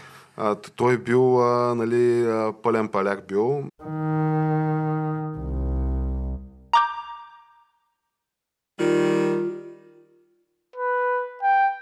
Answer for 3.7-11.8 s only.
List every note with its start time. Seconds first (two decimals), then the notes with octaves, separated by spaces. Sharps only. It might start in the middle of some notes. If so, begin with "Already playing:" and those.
3.83 D#3
5.38 C2
6.73 A#5 D6 G6
8.79 D#3 G3 F4
10.76 B4
11.43 G5